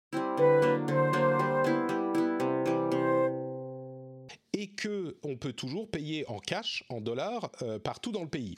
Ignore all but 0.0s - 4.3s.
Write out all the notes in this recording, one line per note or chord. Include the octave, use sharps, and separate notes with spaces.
G3 C4 E4
D3 B4
F#3 A#3 D4
D3 C5
F#3 A#3 D4
G3
B3 E4
G3
B3 E4
C3
E3 G3
C3 C5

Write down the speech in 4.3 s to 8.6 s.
et que on peut toujours payer en cash, en dollars, euh, partout dans le pays.